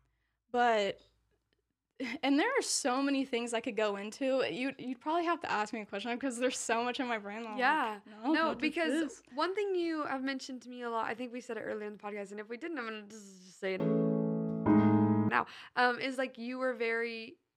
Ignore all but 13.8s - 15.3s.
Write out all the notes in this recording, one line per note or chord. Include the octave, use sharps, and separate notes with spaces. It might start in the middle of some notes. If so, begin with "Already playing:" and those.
Already playing: E3 A3 C#4 G#4
A2 G#3 D#4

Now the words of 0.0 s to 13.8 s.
but and there are so many things I could go into. You you'd probably have to ask me a question because there's so much in my brain. I'm like, yeah. no, no, because one thing you have mentioned to me a lot, I think we said it earlier in the podcast, and if we didn't, I'm gonna just say it